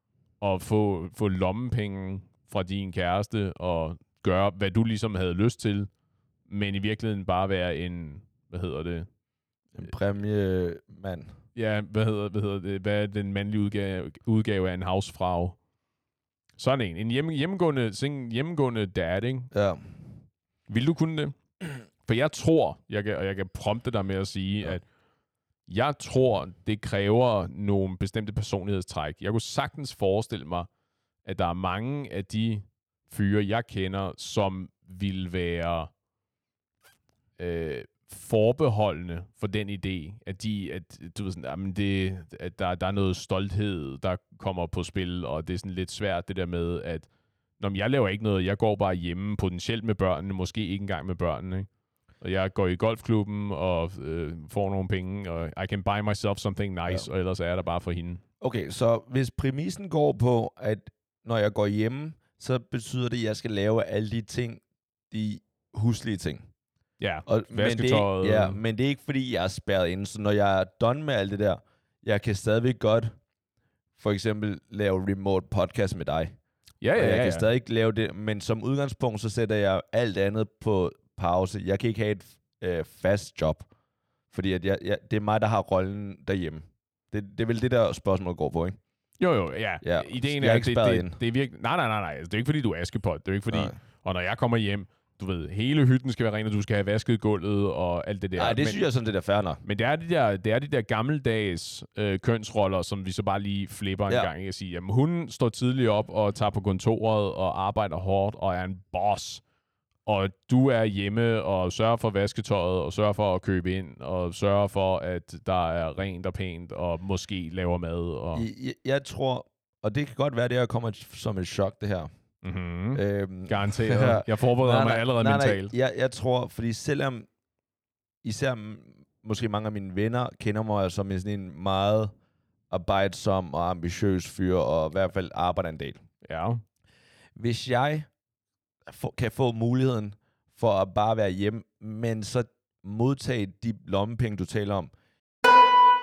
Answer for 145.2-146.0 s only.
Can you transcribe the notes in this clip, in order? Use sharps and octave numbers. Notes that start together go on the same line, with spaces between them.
B4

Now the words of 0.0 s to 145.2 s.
og få, få lommepenge fra din kæreste og gøre, hvad du ligesom havde lyst til, men i virkeligheden bare være en, hvad hedder det? En præmiemand. Ja, hvad hedder, hvad hedder det? Hvad er den mandlige udgave, udgave af en housefrau? Sådan en. En hjemme, hjemmegående, sing, hjemmegående dad, ikke? Ja. Vil du kunne det? For jeg tror, jeg kan, og jeg kan prompte dig med at sige, ja. at jeg tror, det kræver nogle bestemte personlighedstræk. Jeg kunne sagtens forestille mig, at der er mange af de fyre, jeg kender, som vil være øh, forbeholdende for den idé, at de, at, du ved sådan, jamen det, at der, der er noget stolthed, der kommer på spil, og det er sådan lidt svært det der med, at når jeg laver ikke noget, jeg går bare hjemme, potentielt med børnene, måske ikke engang med børnene, ikke? Og jeg går i golfklubben og øh, får nogle penge, og I can buy myself something nice, ja. og ellers er jeg der bare for hende. Okay, så hvis præmissen går på, at når jeg går hjemme, så betyder det, at jeg skal lave alle de ting, de huslige ting. Ja, Og, men, det er, ikke- ja, men det er ikke, fordi jeg er spærret inde. Så når jeg er done med alt det der, jeg kan stadigvæk godt for eksempel lave remote podcast med dig. ja, og ja, jeg ja, kan ja. stadig lave det, men som udgangspunkt, så sætter jeg alt andet på pause. Jeg kan ikke have et øh, fast job, fordi at jeg, jeg, det er mig, der har rollen derhjemme. Det, det er vel det, der spørgsmål går på, ikke? Jo, jo, ja. Ja, Ideen er, er ikke det, det, inde. det, er virkelig... Nej, nej, nej, nej. Altså, det er ikke, fordi du er askepot. Det er ikke, fordi... Nej. Og når jeg kommer hjem, du ved, hele hytten skal være ren, og du skal have vasket gulvet og alt det der. Nej, det men, synes jeg sådan, det der fair nok. Men det er de der, det er de der gammeldags øh, kønsroller, som vi så bare lige flipper en Ja. gang. Jeg siger, jamen, hun står tidligt op og tager på kontoret og arbejder hårdt og er en boss. Og du er hjemme og sørger for vasketøjet og sørger for at købe ind og sørger for, at der er rent og pænt og måske laver mad. Og, Jeg, jeg tror, og det kan godt være, det her kommer som et chok, det her. Mm-hmm. Øhm, Garanteret. Jeg forbereder mig allerede nej, mentalt. Nej, jeg, jeg tror, fordi selvom især måske mange af mine venner kender mig som en sådan en meget arbejdsom og ambitiøs fyr, og i hvert fald arbejder en del. Ja. Hvis jeg få, kan få muligheden for at bare være hjemme, men så modtage de lommepenge, du taler om,